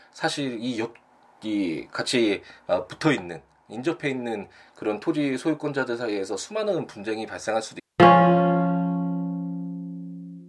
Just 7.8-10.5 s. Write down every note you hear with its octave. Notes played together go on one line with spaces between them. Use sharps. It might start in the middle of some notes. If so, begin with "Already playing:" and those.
F3 C#4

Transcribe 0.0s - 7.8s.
사실 이 옆, 이 같이 어, 붙어 있는 인접해 있는 그런 토지 소유권자들 사이에서 수많은 분쟁이 발생할 수도